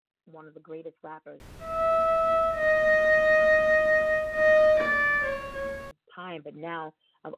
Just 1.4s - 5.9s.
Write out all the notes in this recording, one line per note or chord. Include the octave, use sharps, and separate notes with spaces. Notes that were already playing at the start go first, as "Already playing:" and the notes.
E5
D#5
D#5
D5
C#5
C#5